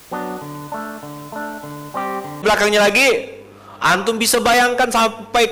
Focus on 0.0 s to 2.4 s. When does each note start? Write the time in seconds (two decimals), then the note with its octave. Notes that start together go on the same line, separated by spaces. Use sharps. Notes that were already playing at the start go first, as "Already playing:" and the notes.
0.11 F#3 B3 D4
0.41 D3
0.72 A3 D4
1.03 D3
1.32 A3 D4
1.63 D3
1.94 G3 C4 G4
2.24 D3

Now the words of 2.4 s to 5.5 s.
belakangnya lagi Antum bisa bayangkan sampai